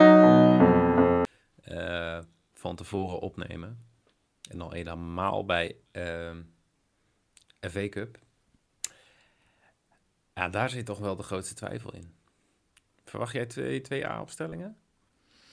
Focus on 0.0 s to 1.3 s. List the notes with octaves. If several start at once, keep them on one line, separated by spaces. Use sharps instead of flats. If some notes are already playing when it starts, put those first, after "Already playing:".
Already playing: F#3 D#4
B2
F2
F2